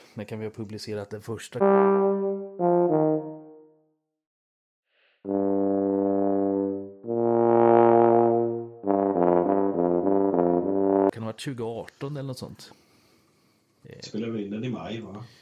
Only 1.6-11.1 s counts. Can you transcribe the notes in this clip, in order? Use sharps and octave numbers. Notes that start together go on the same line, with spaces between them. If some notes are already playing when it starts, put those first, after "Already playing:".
Already playing: G3
F3
D#3
G2
A#2
G2
F2
G2
F2
G2
F2
G2